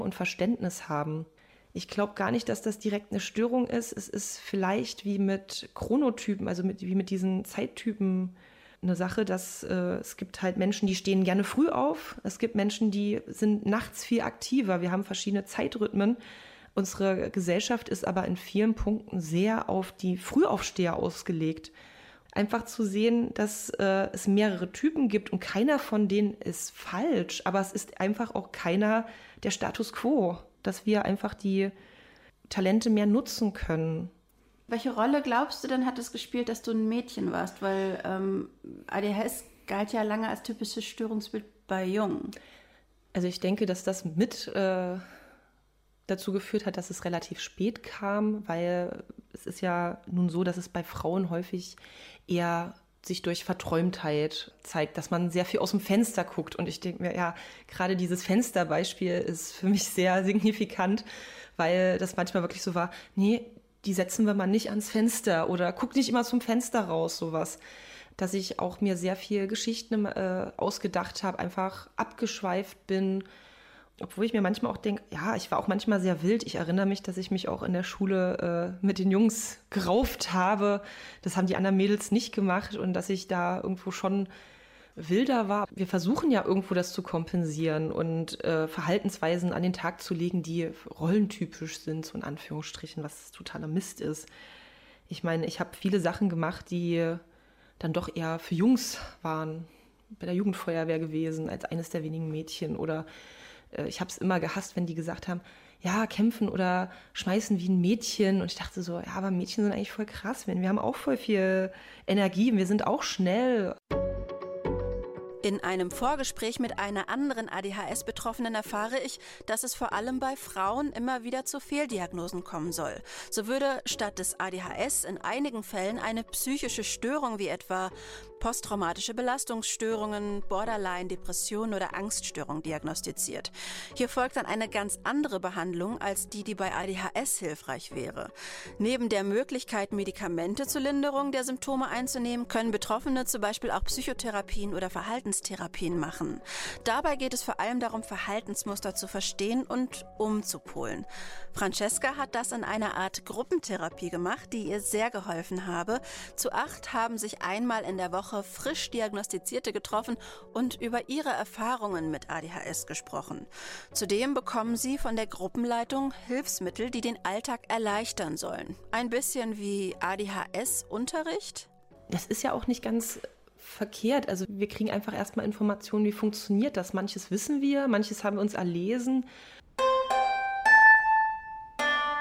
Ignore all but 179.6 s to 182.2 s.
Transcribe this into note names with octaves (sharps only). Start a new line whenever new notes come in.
C5
G5
A5
D4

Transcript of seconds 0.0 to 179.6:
und Verständnis haben. Ich glaube gar nicht, dass das direkt eine Störung ist. Es ist vielleicht wie mit Chronotypen, also mit, wie mit diesen Zeittypen eine Sache, dass äh, es gibt halt Menschen, die stehen gerne früh auf. Es gibt Menschen, die sind nachts viel aktiver. Wir haben verschiedene Zeitrhythmen. Unsere Gesellschaft ist aber in vielen Punkten sehr auf die Frühaufsteher ausgelegt einfach zu sehen, dass äh, es mehrere Typen gibt und keiner von denen ist falsch, aber es ist einfach auch keiner der Status quo, dass wir einfach die Talente mehr nutzen können. Welche Rolle glaubst du denn hat es gespielt, dass du ein Mädchen warst? Weil ähm, ADHS galt ja lange als typisches Störungsbild bei Jungen. Also ich denke, dass das mit äh, dazu geführt hat, dass es relativ spät kam, weil es ist ja nun so, dass es bei Frauen häufig eher sich durch Verträumtheit zeigt, dass man sehr viel aus dem Fenster guckt. Und ich denke mir, ja, gerade dieses Fensterbeispiel ist für mich sehr signifikant, weil das manchmal wirklich so war, nee, die setzen wir mal nicht ans Fenster oder guck nicht immer zum Fenster raus, sowas. Dass ich auch mir sehr viel Geschichten äh, ausgedacht habe, einfach abgeschweift bin, obwohl ich mir manchmal auch denke, ja, ich war auch manchmal sehr wild. Ich erinnere mich, dass ich mich auch in der Schule äh, mit den Jungs gerauft habe. Das haben die anderen Mädels nicht gemacht und dass ich da irgendwo schon wilder war. Wir versuchen ja irgendwo das zu kompensieren und äh, Verhaltensweisen an den Tag zu legen, die rollentypisch sind, so in Anführungsstrichen, was totaler Mist ist. Ich meine, ich habe viele Sachen gemacht, die dann doch eher für Jungs waren. Bei der Jugendfeuerwehr gewesen, als eines der wenigen Mädchen oder äh, ich habe es immer gehasst, wenn die gesagt haben, ja, kämpfen oder schmeißen wie ein Mädchen. Und ich dachte so, ja, aber Mädchen sind eigentlich voll krass. Wir haben auch voll viel Energie, wir sind auch schnell. In einem Vorgespräch mit einer anderen ADHS-Betroffenen erfahre ich, dass es vor allem bei Frauen immer wieder zu Fehldiagnosen kommen soll. So würde statt des ADHS in einigen Fällen eine psychische Störung wie etwa posttraumatische Belastungsstörungen, Borderline, Depression oder Angststörung diagnostiziert. Hier folgt dann eine ganz andere Behandlung als die, die bei ADHS hilfreich wäre. Neben der Möglichkeit, Medikamente zur Linderung der Symptome einzunehmen, können Betroffene zum Beispiel auch Psychotherapien oder Verhaltenstherapien machen. Dabei geht es vor allem darum, Verhaltensmuster zu verstehen und umzupolen. Francesca hat das in einer Art Gruppentherapie gemacht, die ihr sehr geholfen habe. Zu acht haben sich einmal in der Woche frisch Diagnostizierte getroffen und über ihre Erfahrungen mit ADHS gesprochen. Zudem bekommen sie von der Gruppenleitung Hilfsmittel, die den Alltag erleichtern sollen. Ein bisschen wie ADHS-Unterricht? Das ist ja auch nicht ganz verkehrt. Also wir kriegen einfach erstmal Informationen, wie funktioniert das. Manches wissen wir, manches haben wir uns erlesen.